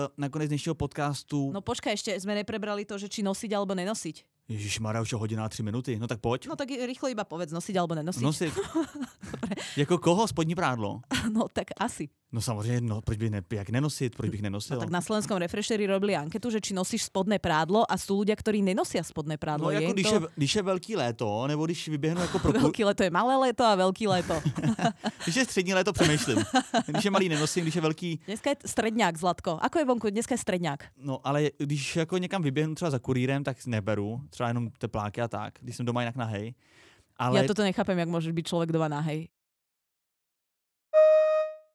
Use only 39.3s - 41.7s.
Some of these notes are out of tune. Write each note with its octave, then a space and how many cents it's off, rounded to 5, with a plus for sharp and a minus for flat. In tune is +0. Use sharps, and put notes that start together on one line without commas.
D#5 +0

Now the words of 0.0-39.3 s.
nakonec dnešního podcastu. No počkaj, ešte sme neprebrali to, že či nosiť alebo nenosiť. Ježíš Mara, už je hodina a tři minuty. No tak pojď. No tak rýchlo iba povedz, nosiť alebo nenosiť. Nosit. jako koho spodní prádlo? No tak asi. No samozřejmě, no, proč bych ne, jak nenosit, proč bych No, nenosil? tak na slovenskom refresheri robili anketu, že či nosíš spodné prádlo a sú ľudia, ktorí nenosia spodné prádlo. No jako im když to... je, když je velký léto, nebo když vyběhnu jako pro Veľký leto je malé leto a veľký leto. Když je střední léto, přemýšlím. Když je malý, nenosím, když je velký, Dneska je stredňák, Zlatko. Ako je vonku? Dneska je stredňák. no ale když jako někam vyběhnu třeba za kurýrem, tak neberu, třeba jenom tepláky a tak, když jsem doma jinak nahej. Ale Ja toto nechápem, jak môže byť človek doma nahej.